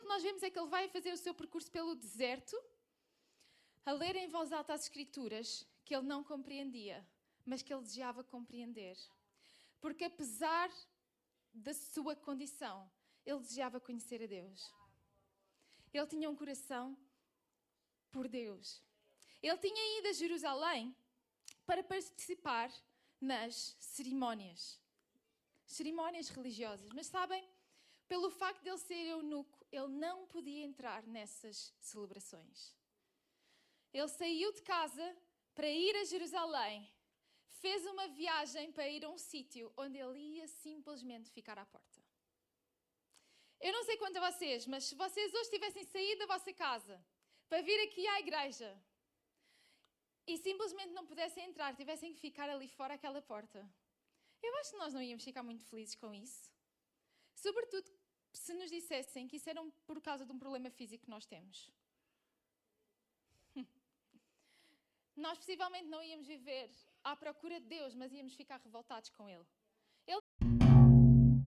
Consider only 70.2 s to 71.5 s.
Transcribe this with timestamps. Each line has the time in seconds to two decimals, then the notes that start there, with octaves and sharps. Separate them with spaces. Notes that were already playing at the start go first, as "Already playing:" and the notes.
70.41 A#2
70.61 A#1 C3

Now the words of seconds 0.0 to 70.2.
que nós vemos é que ele vai fazer o seu percurso pelo deserto a ler em voz alta as Escrituras que ele não compreendia, mas que ele desejava compreender. Porque apesar da sua condição, ele desejava conhecer a Deus. Ele tinha um coração por Deus. Ele tinha ido a Jerusalém para participar nas cerimónias. Cerimónias religiosas. Mas sabem, pelo facto de ele ser eunuco, ele não podia entrar nessas celebrações. Ele saiu de casa para ir a Jerusalém, fez uma viagem para ir a um sítio onde ele ia simplesmente ficar à porta. Eu não sei quanto a vocês, mas se vocês hoje tivessem saído da vossa casa para vir aqui à igreja e simplesmente não pudessem entrar, tivessem que ficar ali fora aquela porta, eu acho que nós não íamos ficar muito felizes com isso. Sobretudo se nos dissessem que isso era por causa de um problema físico que nós temos. Nós possivelmente não íamos viver à procura de Deus, mas íamos ficar revoltados com Ele. Ele